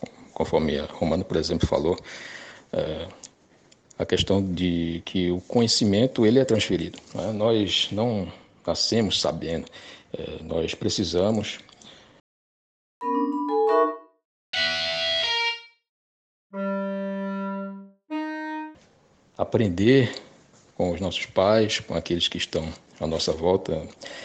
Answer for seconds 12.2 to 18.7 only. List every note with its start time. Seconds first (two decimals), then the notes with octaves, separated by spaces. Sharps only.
13.01 B3 C#4 A#4 B5
13.14 D4
13.32 D4 B5
13.49 A4 G#5
13.67 D#4 F#4 A#4 E5 B5 C#6
14.54 E5 F#5
15.24 A#4
16.54 G3
18.11 D#4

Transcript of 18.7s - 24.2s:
aprender com os nossos pais, com aqueles que estão à nossa volta,